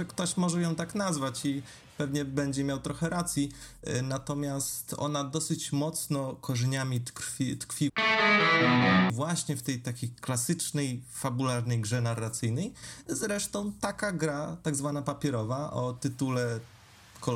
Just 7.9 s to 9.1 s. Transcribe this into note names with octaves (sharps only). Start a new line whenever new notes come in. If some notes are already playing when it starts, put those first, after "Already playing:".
A3
G#3
E3
B2
F#2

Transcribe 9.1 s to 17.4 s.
właśnie w tej takiej klasycznej, fabularnej grze narracyjnej. Zresztą taka gra, tak zwana papierowa, o tytule Call